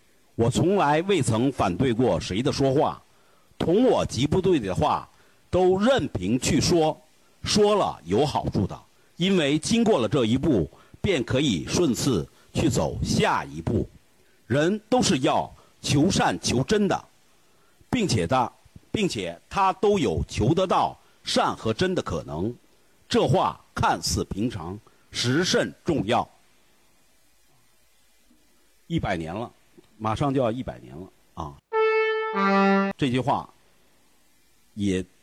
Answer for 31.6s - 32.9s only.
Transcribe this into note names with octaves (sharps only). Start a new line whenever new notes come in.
A4
G3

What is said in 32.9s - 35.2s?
这句话也